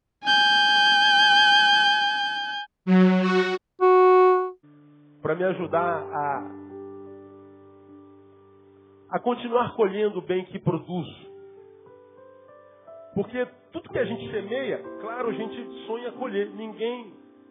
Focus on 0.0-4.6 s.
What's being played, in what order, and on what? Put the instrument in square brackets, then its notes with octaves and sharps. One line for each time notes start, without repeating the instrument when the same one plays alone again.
[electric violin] G#5 G6
[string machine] F#3
F#4
[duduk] F#4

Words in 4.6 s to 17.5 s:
para me ajudar a, a continuar colhendo o bem que produzo. Porque tudo que a gente semeia, claro, a gente sonha colher. Ninguém